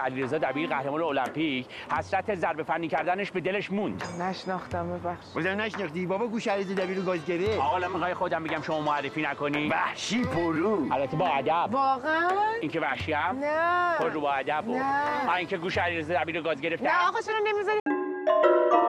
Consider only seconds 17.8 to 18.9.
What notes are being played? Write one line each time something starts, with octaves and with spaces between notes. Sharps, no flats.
D4 F#4
D#5 E5 C6
F4 F#4 B4 C#5 D5 E6
E4 A#4 F5 B5 D6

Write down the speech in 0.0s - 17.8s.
علیرضا دبیر قهرمان المپیک حسرت ضربه فنی کردنش به دلش موند. نشناختم ببخش بازم نشناختی. بابا گوش علیرضا دبیر رو گاز گرفت آقا الان می‌خوای خودم بگم شما معرفی نکنی؟ وحشی پرو. البته با ادب. واقعا؟ اینکه وحشیم نه. پر رو با ادب نه. اینکه گوش علیرضا دبیر رو گاز گرفتم نه آقا چرا نمی‌ذاری